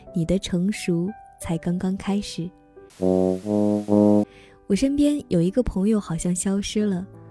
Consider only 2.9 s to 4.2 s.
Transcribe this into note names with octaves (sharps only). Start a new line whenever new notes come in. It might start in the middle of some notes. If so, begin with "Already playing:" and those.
F#2
G#2
G#2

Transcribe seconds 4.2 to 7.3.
我身边有一个朋友好像消失了，